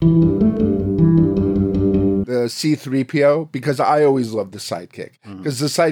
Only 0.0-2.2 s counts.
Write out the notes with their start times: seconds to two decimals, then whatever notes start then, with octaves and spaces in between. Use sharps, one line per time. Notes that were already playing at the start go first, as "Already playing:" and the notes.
0.02 E3
0.22 G2
0.41 A3
0.60 G2
0.80 G2
0.98 E3
1.17 G2
1.37 G2
1.56 G2
1.74 G2
1.94 G2